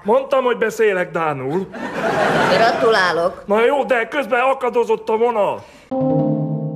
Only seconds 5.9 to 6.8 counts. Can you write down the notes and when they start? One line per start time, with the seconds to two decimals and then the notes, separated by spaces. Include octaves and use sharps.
5.91 C4
6.01 D3
6.10 D#3
6.19 A3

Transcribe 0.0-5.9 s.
Mondtam, hogy beszélek Dánul. Gratulálok. Na jó, de közben akadozott a vonal.